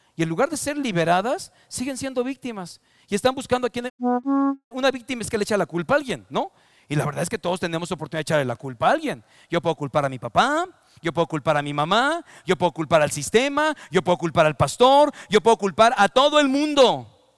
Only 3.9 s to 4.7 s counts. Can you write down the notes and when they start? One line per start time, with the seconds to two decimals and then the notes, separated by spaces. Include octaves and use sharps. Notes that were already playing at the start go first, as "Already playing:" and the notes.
4.01 B3
4.25 C#4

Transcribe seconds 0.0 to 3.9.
Y en lugar de ser liberadas, siguen siendo víctimas. Y están buscando a quien.